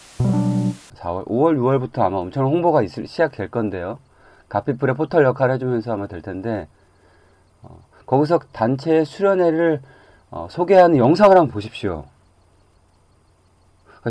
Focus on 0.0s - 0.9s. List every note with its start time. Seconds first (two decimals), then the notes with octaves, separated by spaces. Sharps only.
0.20 B2
0.24 G3
0.29 F#3
0.33 D4